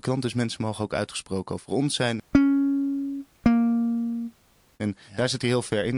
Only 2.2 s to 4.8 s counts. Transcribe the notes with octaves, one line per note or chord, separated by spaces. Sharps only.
C#4
A#3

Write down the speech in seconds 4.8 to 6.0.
En daar zit hij heel ver in.